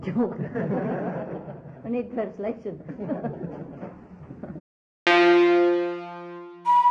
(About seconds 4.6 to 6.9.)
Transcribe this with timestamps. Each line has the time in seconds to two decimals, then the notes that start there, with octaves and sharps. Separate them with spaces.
5.07 F3
6.66 B5